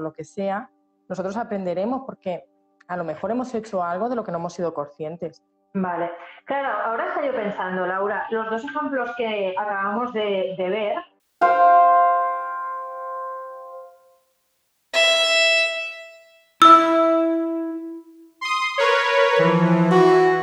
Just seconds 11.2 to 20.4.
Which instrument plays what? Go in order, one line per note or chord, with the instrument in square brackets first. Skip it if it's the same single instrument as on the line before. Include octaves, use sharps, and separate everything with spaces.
[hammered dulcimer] C5 F5 G5
[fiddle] E5
[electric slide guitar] E4 E5 [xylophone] E6
[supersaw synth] C6 D#6
A#4 B4 C#5
[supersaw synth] E3 [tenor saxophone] F3
[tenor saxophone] F#4